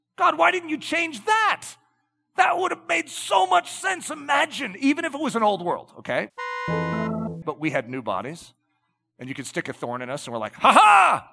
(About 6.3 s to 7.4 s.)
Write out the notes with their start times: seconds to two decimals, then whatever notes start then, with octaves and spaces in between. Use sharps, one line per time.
6.38 B4 A#5 C6
6.68 F2 E3 G#4 A4
6.92 A3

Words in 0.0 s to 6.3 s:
God, why didn't you change that? That would have made so much sense. Imagine, even if it was an old world, okay?